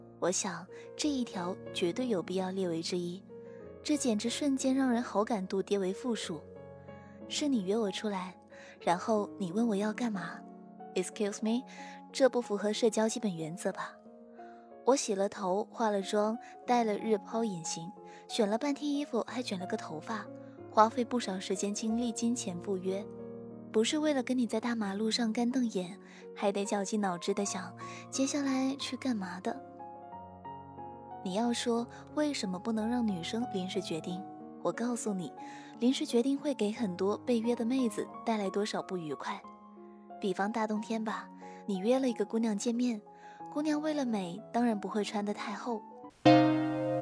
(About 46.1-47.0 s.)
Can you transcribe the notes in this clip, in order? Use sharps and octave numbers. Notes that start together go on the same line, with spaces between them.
C3 D#4 C5 D#5 F5